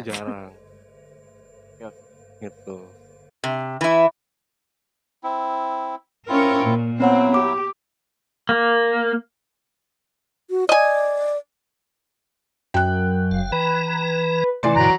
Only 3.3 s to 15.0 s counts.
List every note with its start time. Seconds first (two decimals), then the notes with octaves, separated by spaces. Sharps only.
3.44 C3
3.81 E3 E4
5.24 C4 E4
6.29 C4 C#4 E4 F4 A#4 C#5
6.64 A#2
7.00 F#3 B3 C4 E4 C#5 F#5
7.34 G4 D6
8.49 A#3
10.50 F#4
10.69 D5 D#5 G#5
12.74 F#2 G5 F#6
13.31 F#1 F5
13.52 E3 B4 A#5
14.63 C3 E3 A3 D5 C6
14.76 G2 B2 D3 F#3 A#5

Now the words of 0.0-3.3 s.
jarang Ya. gitu